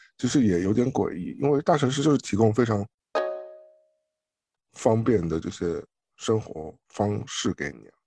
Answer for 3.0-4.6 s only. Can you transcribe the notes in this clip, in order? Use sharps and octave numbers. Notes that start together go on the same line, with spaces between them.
F#4 C#5 D#5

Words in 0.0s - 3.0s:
其实也有点诡异。因为大城市就是提供非常